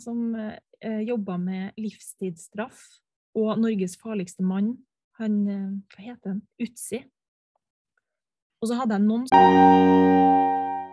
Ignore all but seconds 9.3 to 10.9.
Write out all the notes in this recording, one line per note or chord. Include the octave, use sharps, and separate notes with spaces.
F#2 G5 A#5